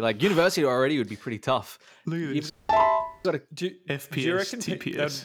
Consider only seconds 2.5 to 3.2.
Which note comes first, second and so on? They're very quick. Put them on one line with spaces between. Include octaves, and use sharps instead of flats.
A5 E5 C6 B5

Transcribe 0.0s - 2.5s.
Like university already would be pretty tough. Look at You've this.